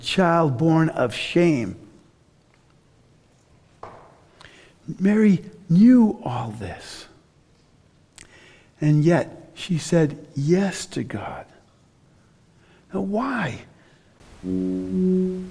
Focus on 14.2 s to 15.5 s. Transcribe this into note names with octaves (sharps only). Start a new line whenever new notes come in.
F#2
F#3